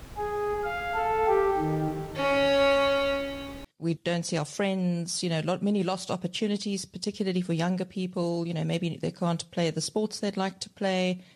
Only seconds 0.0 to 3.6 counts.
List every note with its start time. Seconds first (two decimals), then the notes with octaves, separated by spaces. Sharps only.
0.17 G#4
0.64 F5
0.94 A4
1.27 G4
1.57 D#3
2.16 C#4 C#5